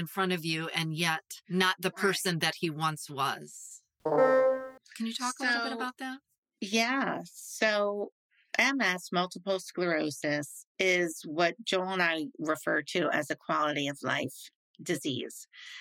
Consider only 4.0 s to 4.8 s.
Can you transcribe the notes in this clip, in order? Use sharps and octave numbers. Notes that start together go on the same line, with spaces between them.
D#3
D3
C4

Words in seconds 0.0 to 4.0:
in front of you and yet not the person that he once was.